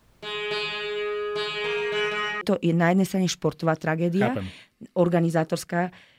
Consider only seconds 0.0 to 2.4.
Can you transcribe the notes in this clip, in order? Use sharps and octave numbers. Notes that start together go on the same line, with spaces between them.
G#3
G#3
G#3
A#3
G#3
G#3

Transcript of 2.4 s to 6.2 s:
to je na jednej strane športová tragédia, Chápem. organizátorská